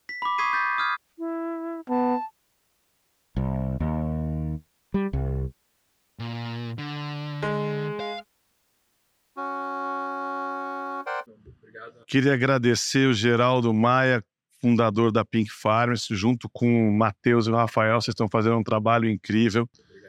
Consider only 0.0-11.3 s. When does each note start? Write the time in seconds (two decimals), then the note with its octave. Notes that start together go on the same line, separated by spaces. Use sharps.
0.09 B6
0.22 B5 D6
0.38 C#6 D#6 G#6 B6 C7 D#7
0.53 G6 A6 B6
0.78 D#6 F6 G#6
1.19 E4
1.89 B3 A5
3.37 C2
3.80 D#2
4.94 G3
5.13 C2
6.19 A#2
6.78 D3
7.43 G#3
8.00 F5
9.37 C#4 F#4
11.06 A#4 C5 D5 F#5 G5 C6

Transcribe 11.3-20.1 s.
Queria agradecer o Geraldo Maia, fundador da Pink Farms, junto com o Matheus e o Rafael, vocês estão fazendo um trabalho incrível.